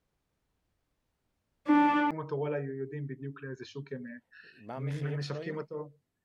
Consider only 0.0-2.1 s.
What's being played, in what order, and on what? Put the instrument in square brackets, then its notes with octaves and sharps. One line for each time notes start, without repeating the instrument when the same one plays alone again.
[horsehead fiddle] D4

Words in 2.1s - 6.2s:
מוטורולה יודעים בדיוק לאיזה שוק הם אה, משווקים אותו.